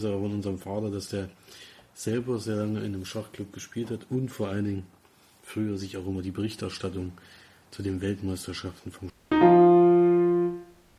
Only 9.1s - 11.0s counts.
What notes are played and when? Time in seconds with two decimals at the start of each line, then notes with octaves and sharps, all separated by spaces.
9.31 D#4
9.41 F3 F4